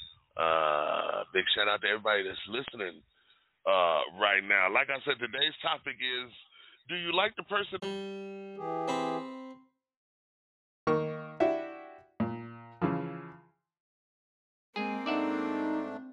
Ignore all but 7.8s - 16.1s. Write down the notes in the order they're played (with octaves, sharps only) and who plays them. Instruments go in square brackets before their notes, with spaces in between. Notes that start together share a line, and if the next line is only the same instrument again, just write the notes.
[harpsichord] G3
[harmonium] E3 G4 G#4
[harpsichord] C4 B5
[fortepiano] D#3 A#3 C#6
D4 E4 F#4 G4 E5
A#2
C#3 E3 F3
[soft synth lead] G#3 [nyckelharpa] A#3 C4 [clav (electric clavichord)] G#4 G#5
[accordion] G#2 A3 D4 [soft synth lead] D#4 [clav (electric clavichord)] D5 E5 F#5